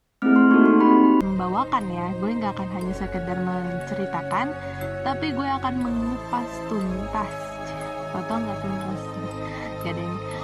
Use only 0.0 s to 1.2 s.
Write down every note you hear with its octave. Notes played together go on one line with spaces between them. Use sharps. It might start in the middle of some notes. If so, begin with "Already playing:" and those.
A3 C4 E4 G#4 F6
C6
A#3 D#4 F#4 A4 C#6
C6
C4 D#4 G4 B5